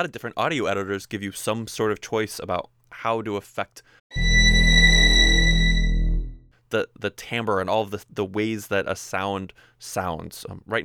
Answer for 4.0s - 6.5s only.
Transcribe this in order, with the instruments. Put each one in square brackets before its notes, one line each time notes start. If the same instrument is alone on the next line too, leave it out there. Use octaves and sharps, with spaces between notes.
[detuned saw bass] E1 [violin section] B6